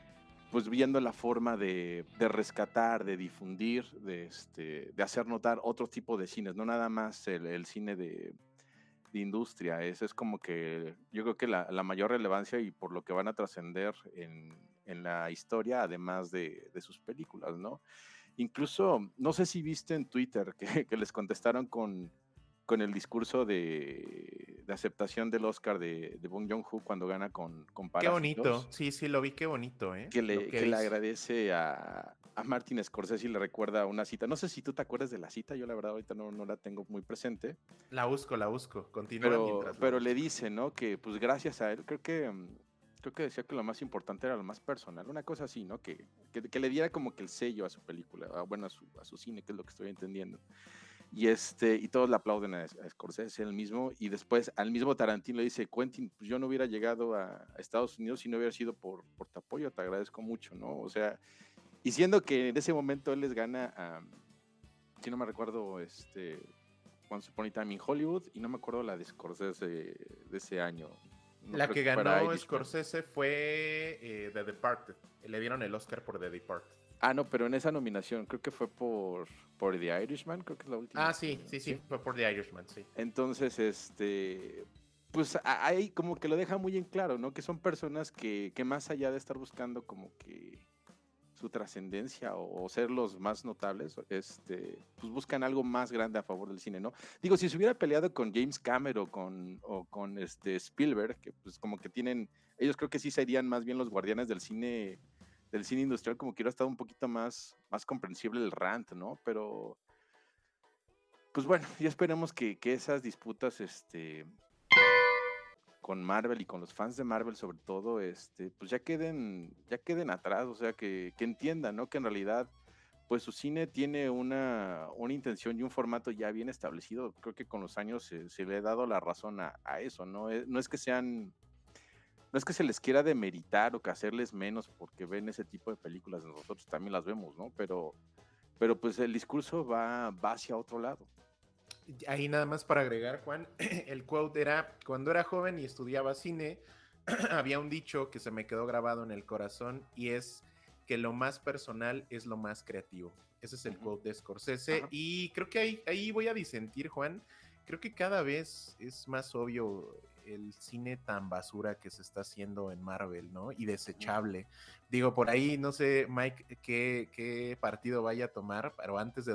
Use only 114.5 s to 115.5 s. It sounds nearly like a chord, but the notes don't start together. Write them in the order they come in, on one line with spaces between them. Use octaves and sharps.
C6 B4 D5